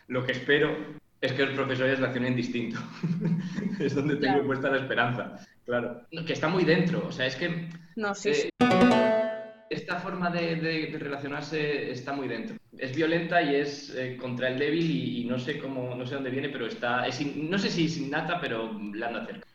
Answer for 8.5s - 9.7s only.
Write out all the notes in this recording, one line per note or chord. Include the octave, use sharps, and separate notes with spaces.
B3
F#3
B3
A3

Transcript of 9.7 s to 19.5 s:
esta forma de, de- de relacionarse está muy dentro. Es violenta y es eh, contra el débil y, y no sé cómo, no sé dónde viene, pero está, es in- no sé si es innata, pero la anda cerca.